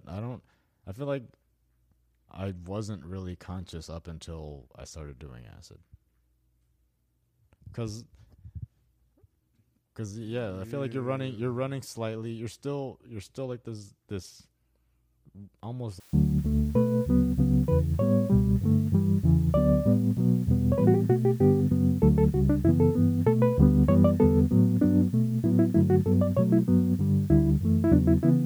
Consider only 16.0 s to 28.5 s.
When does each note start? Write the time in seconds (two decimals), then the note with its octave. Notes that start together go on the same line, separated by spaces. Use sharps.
16.13 D2 D3 F#3 A3
16.44 D2 D3 A3
16.75 B2 A3 B4
17.06 D2 C#3 F#3 B3
17.38 C#2 C#3 F#3 B3
17.68 E2 C#3 E3 B4
17.99 A2 G3 B3 C#5
18.30 C#2 B2 G3
18.61 G2 D3 A3
18.92 G2 E3 G3
19.24 E2 C#3 E3
19.54 D2 D3 F#3 B3 D5
19.85 A2 G3 B3
20.16 B2 F#3 B3
20.47 E2 B2 G3 B3
20.72 C#5
20.78 A2 E3 G3 B3 B4
20.87 F#4
20.94 G4
21.09 B2 A3 F#4
21.25 G4
21.40 G2 D3 G3 B3 G4
21.71 F#2 C#3 F#3 B3
22.02 D2 D3 F#3 A3 A4
22.18 A4
22.33 C#2 C#3 G3 F#4
22.49 D4
22.64 F#2 C#3 E3 B3 E4
22.80 A4
22.95 G2 E3 B3
23.27 B2 A3 A4
23.42 B4
23.58 D2 D3 G3 B3
23.88 F#2 E3 G3 B3 C#5
24.04 D5
24.20 E2 D3 G3 B3 A4
24.51 A2 F#3 B3
24.81 G2 F#3 B3 D4
25.13 B2 A3
25.44 A2 F#3 B3 E4
25.59 E4
25.74 G2 D3 F#3 A3 E4
25.90 F#4
26.05 G2 F#3 B3 A4
26.21 D5
26.37 B2 F#3 A3 C#5
26.52 E4
26.68 G2 F#3 B3
26.99 G2 D3 G3
27.30 D2 D3 G3 E4
27.61 F#2 E3 A3
27.84 E4
27.91 E2 C#3 F#3 B3 D4
28.07 E4
28.23 C#3 E3 B3 E4